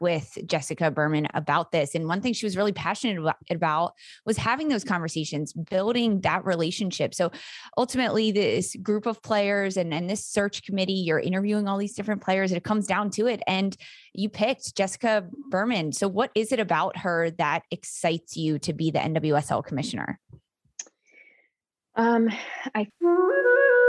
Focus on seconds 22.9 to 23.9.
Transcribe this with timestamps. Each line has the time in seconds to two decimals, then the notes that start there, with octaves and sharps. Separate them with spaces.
23.02 F4
23.16 F#4
23.29 C#5
23.43 B4
23.56 C#5
23.69 B4